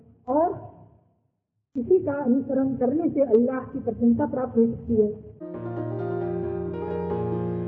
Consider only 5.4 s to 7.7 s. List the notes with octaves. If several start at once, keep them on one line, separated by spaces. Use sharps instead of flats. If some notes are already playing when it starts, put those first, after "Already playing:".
Already playing: F3 D#4
A#2
F4
A#2 D#4
G4
F3 F4
F4
F2 G4
F2
D#3
A#4
G#4
F2 A#4
A#2 G#4
F3